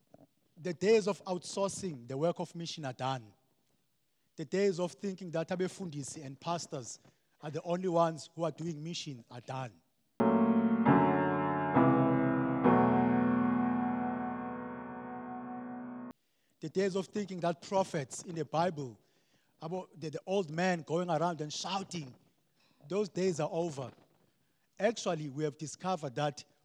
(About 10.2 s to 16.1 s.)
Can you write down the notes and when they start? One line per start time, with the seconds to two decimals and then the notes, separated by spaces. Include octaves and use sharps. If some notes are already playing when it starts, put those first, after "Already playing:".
Already playing: A#2 F#3 A3 C#4
10.86 F#2 D3 F#3
11.75 C#2 C3 E3
12.64 E2 B2 F#3 A3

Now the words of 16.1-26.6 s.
The days of thinking that prophets in the Bible about the, the old man going around and shouting. Those days are over. Actually, we have discovered that